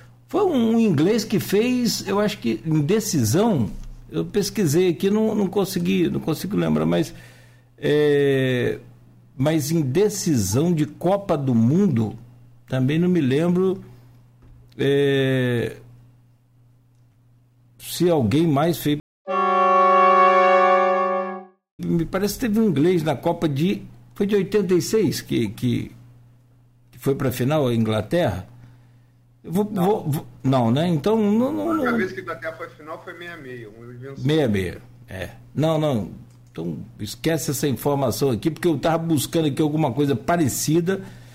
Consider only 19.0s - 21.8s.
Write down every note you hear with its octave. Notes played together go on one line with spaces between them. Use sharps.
G3 F#4 G4 C#5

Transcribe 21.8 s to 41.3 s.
Me parece que teve um inglês na Copa de. Foi de 86 que, que, que foi para a final a Inglaterra. Vou, não. Vou, vou, não, né? Então. Não, não, a única vez que Inglaterra foi final foi 66. Um 66. É. Não, não. Então, esquece essa informação aqui, porque eu estava buscando aqui alguma coisa parecida.